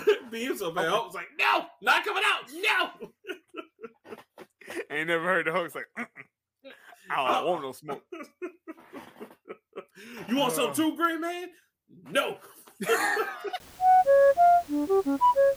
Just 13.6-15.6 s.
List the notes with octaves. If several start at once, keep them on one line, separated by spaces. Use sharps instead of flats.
F#5
C#5
F5
D4
G4
C#4
B5
C#5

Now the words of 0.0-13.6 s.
Beams so bad. I was like, no, not coming out. No. Ain't never heard the Hulk's like, "Mm-mm. I don't want no smoke. You want some Uh. too, Green Man? No.